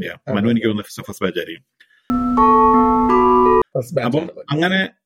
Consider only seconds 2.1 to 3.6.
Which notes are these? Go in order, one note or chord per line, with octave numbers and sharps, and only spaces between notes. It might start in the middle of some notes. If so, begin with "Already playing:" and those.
Already playing: B3
A4 A5 C#6
B3
F#4 B5 D6
A4